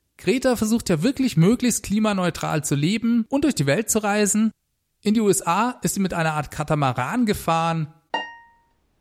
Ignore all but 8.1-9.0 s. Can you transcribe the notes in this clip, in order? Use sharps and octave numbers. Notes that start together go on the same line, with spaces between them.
A#5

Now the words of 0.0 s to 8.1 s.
Greta versucht ja wirklich möglichst klimaneutral zu leben und durch die Welt zu reisen. In die USA ist sie mit einer Art Katamaran gefahren.